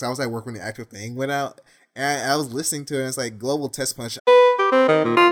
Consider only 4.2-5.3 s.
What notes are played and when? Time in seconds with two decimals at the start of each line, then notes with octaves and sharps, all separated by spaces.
4.27 B4
4.59 G4
4.72 C4
4.88 D#3
5.05 A#2
5.17 F4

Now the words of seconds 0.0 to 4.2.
I was at work when the actual thing went out, and I, I was listening to it. and It's like global test punch.